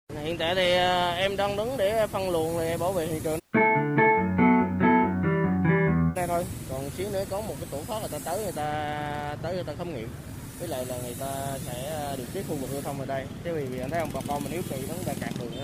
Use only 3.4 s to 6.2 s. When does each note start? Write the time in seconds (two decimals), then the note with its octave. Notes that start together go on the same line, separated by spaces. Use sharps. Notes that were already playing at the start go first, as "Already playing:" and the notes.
3.55 A3 E4 A4
3.75 D3
3.97 A3 E4 A4
4.17 F#2
4.38 F#3 B3 E4 A4
4.59 F#2
4.80 F#3 B3 E4 A4
5.02 F#2
5.23 E3 G3
5.44 F#2
5.65 E3 G3
5.87 E2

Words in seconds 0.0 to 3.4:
Hiện tại thì à, em đang đứng để phân luồng để bảo vệ hiện trường